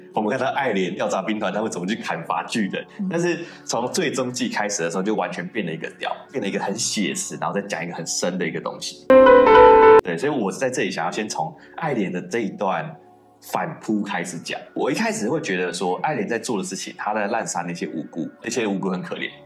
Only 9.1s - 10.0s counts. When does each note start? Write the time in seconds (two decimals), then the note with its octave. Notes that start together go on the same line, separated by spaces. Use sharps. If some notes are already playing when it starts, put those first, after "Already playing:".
Already playing: G2 C4 C5
9.26 B4
9.46 A4
9.54 B4
9.82 A4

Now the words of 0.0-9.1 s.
我们看到爱莲调查兵团他会怎么去砍伐巨人，但是从最终季开始的时候，就完全变了一个调，变了一个很写实，然后再讲一个很深的一个东西。